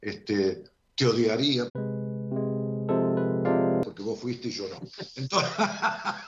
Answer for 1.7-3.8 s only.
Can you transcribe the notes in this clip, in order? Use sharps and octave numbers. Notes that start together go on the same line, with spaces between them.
C3 G#3 B4
C3 G#3
C3 F3 G#3 A4
B4
C3 F3 G#3 D5 F5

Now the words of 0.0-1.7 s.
este, te odiaría